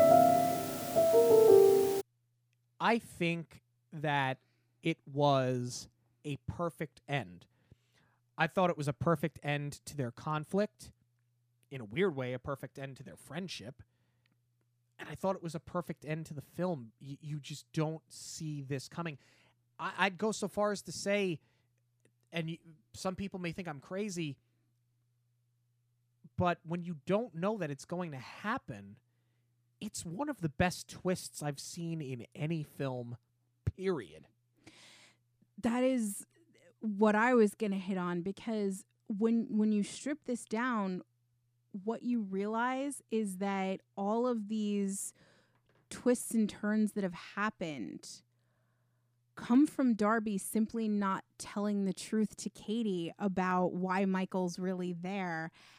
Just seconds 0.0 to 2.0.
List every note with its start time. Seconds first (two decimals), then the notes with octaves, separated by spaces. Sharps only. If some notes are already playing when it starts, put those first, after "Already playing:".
Already playing: D5 E5
0.11 F5
0.96 E5
1.13 A#4
1.30 A4
1.48 G4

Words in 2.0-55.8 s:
I think that it was a perfect end. I thought it was a perfect end to their conflict. In a weird way, a perfect end to their friendship. And I thought it was a perfect end to the film. Y- you just don't see this coming. I- I'd go so far as to say, and some people may think I'm crazy, but when you don't know that it's going to happen, it's one of the best twists I've seen in any film, period. that is what I was going to hit on because when when you strip this down what you realize is that all of these twists and turns that have happened come from Darby simply not telling the truth to Katie about why Michael's really there